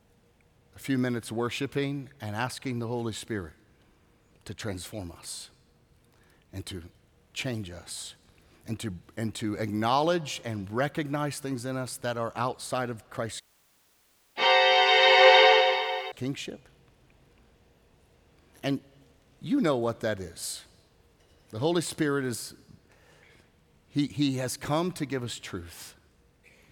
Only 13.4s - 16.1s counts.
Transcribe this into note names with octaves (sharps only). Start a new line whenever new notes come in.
G4 A4 C5 F#5 A#5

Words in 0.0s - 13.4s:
a few minutes worshiping and asking the Holy Spirit to transform us and to change us and to, and to acknowledge and recognize things in us that are outside of Christ's